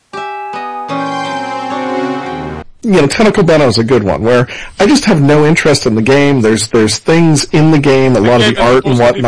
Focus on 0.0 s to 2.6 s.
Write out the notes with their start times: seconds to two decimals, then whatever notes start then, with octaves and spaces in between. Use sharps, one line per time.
0.13 G4 E5 G#5
0.53 B3 D#5
0.88 A#2 E3 C#4 G5 C6 G6
1.25 F#3 C4
1.70 C#3 C4 D4 F#4 C#5
2.22 D#2 F3 G5